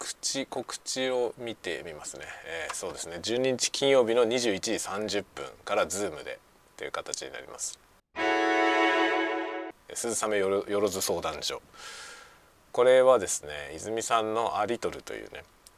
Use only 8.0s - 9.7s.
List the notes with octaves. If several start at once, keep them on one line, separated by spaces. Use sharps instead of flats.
E4 F#4 G#4 A4 C#5 F#5